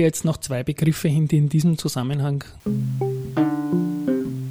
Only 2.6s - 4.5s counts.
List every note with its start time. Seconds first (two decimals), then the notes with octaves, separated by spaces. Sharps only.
2.66 C3 G#3
3.01 G4
3.24 C3
3.36 D3 D#4
3.73 F3
4.07 C3 C4
4.25 C3